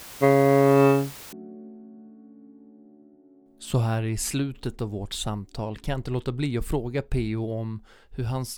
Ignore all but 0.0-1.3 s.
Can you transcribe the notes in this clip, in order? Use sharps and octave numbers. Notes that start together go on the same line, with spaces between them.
C#3